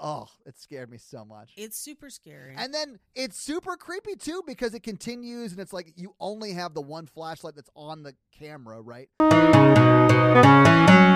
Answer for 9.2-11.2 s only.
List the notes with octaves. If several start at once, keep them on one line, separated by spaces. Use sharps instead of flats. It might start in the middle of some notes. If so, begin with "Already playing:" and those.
Already playing: D#4
E3
C#3
B2
B2
B3
C#3 C#4
E3
F#3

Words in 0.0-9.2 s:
Oh, it scared me so much. It's super scary. And then it's super creepy too because it continues and it's like you only have the one flashlight that's on the camera, right?